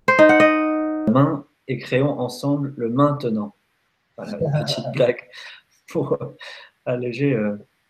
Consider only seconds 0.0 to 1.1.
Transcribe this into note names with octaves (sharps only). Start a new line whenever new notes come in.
C5
D#4
F#5
D#5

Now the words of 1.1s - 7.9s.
main et créons ensemble le maintenant. Voilà, une petite blague pour alléger